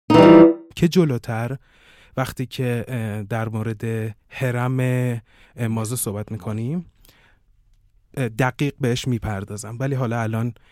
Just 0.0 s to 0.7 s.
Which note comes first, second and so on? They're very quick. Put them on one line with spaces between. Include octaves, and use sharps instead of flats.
D#4 E3 G3 F3